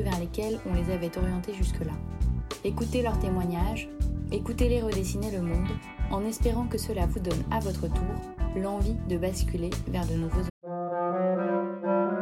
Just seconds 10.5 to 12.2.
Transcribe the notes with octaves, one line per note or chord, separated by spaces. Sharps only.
F3
F3
F#3
F3 G3
F3 G3
F#3 G#3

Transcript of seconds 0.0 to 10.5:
vers lesquels on les avait orientés jusque-là. Écoutez leurs témoignages, écoutez-les redessiner le monde, en espérant que cela vous donne à votre tour l'envie de basculer vers de nouveaux